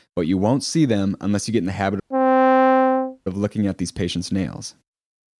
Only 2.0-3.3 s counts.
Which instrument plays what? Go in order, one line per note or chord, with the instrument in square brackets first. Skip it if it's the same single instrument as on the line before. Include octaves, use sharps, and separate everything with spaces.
[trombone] C4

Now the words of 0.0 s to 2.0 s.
but you won't see them unless you get in the habit